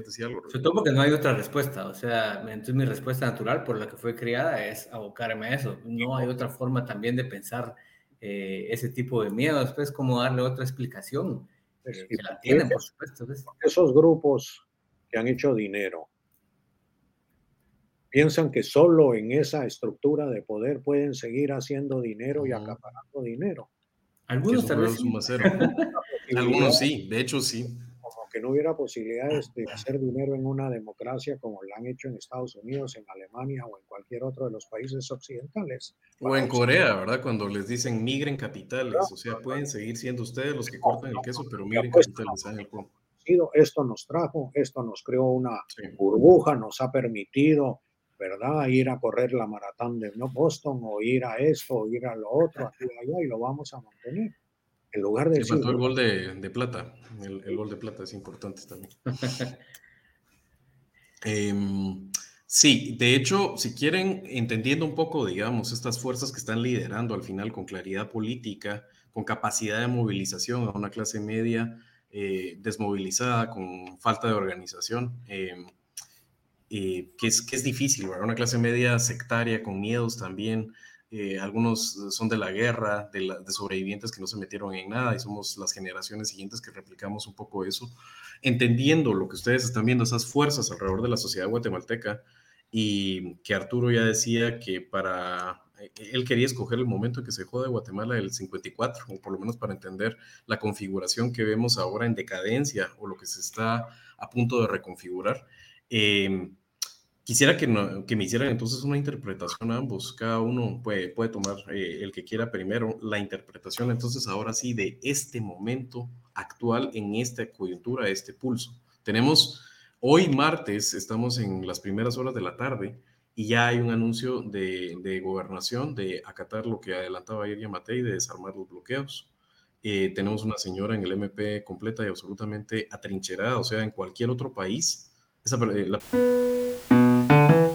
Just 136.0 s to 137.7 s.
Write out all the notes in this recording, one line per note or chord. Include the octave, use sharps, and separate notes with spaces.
B3
B2
D3
E3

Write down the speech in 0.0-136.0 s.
decir algo? Sobre todo porque no hay otra respuesta. O sea, entonces mi respuesta natural por la que fue criada es abocarme a eso. No hay otra forma también de pensar eh, ese tipo de miedos. Después, como darle otra explicación. Eh, que la tienen, por supuesto. Esos grupos que han hecho dinero piensan que solo en esa estructura de poder pueden seguir haciendo dinero y acaparando dinero algunos tal vez. Algunos sí, de hecho sí. Como que no hubiera posibilidades de hacer dinero en una democracia como lo han hecho en Estados Unidos, en Alemania o en cualquier otro de los países occidentales. O en Corea, ¿verdad? Cuando les dicen migren capitales, o sea, pueden seguir siendo ustedes los que cortan el queso, pero migren pues, capitales. Esto nos trajo, esto nos creó una burbuja, nos ha permitido ¿verdad? Ir a correr la maratón de Boston o ir a esto o ir a lo otro, aquí allá y lo vamos a mantener. En lugar de... faltó el gol de, plata. El, gol de plata es importante también. Em, sí, de hecho, si quieren, entendiendo un poco, digamos, estas fuerzas que están liderando al final con claridad política, con capacidad de movilización a una clase media eh, desmovilizada, con falta de organización. Eh, eh, que, es, que es difícil, ¿verdad? Una clase media sectaria, con miedos también. Eh, algunos son de la guerra, de, de, sobrevivientes que no se metieron en nada y somos las generaciones siguientes que replicamos un poco eso, entendiendo lo que ustedes están viendo, esas fuerzas alrededor de la sociedad guatemalteca y que Arturo ya decía que para, eh, él quería escoger el momento en que se jode Guatemala el 54, o por lo menos para entender la configuración que vemos ahora en decadencia o lo que se está a punto de reconfigurar. Eh, Quisiera que, que, me hicieran entonces una interpretación ambos. Cada uno puede, puede tomar eh, el que quiera primero la interpretación, entonces ahora sí, de este momento actual en esta coyuntura, este pulso. Tenemos hoy martes, estamos en las primeras horas de la tarde y ya hay un anuncio de, de gobernación de acatar lo que adelantaba ayer Yamatei de desarmar los bloqueos. Eh, tenemos una señora en el MP completa y absolutamente atrincherada, o sea, en cualquier otro país eh, la